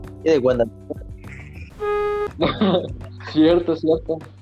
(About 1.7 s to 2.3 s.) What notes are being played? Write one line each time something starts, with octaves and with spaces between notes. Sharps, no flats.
G#4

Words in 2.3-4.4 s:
cierto, cierto.